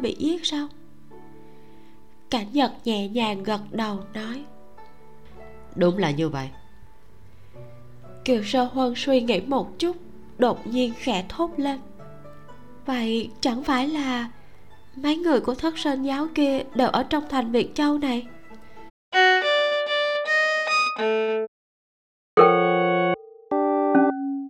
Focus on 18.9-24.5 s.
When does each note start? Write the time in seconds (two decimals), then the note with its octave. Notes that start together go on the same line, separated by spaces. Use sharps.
19.13 F#4
19.44 D5
19.87 D5
20.26 D#5
20.69 D#6
20.99 A3
22.37 F3 A4 A#4 C#5 F#5 G5
23.51 D4 G4
23.95 C#4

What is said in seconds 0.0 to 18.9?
bị giết sao? Cảnh nhật nhẹ nhàng gật đầu nói. Đúng là như vậy. Kiều sơ huân suy nghĩ một chút đột nhiên khẽ thốt lên. Vậy chẳng phải là mấy người của thất sơn giáo kia đều ở trong thành việt châu này?